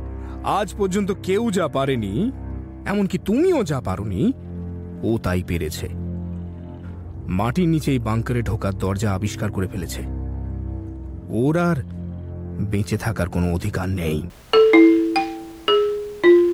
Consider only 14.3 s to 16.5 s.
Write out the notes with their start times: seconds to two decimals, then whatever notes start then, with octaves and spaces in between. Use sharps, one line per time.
14.53 A4
14.73 E4
15.16 G5
15.68 G#4
16.24 F4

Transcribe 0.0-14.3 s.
আজ পর্যন্ত কেউ যা পারেনি, এমনকি তুমিও যা পারোনি ও তাই পেরেছে। মাটির নিচে এই বাংকারে ঢোকার দরজা আবিষ্কার করে ফেলেছে। ওর আর বেঁচে থাকার কোনো অধিকার নেই।